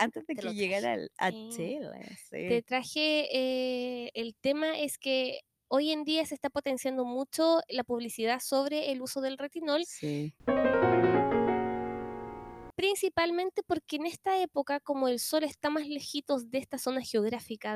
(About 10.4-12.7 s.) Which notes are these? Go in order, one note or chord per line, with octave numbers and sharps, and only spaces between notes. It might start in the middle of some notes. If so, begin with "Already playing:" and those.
C4 C#5
D#5
C4 C5
A#4
A#2 F#4
F4
F3
F#4
C#4 G#4
A#3 G#4
A#3 F#4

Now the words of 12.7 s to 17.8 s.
principalmente porque en esta época, como el sol está más lejitos de esta zona geográfica